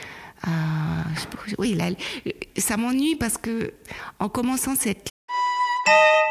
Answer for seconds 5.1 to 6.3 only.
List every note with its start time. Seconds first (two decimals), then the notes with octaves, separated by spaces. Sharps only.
5.31 B5
5.86 D#5 A5 B6 E7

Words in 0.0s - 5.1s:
Euh, oui, là, ça m'ennuie parce que en commençant cette